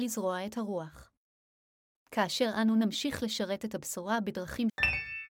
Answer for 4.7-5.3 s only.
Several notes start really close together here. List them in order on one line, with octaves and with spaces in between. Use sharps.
A6 E7 D#7 C#7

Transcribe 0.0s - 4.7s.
לזרוע את הרוח. כאשר אנו נמשיך לשרת את הבשורה בדרכים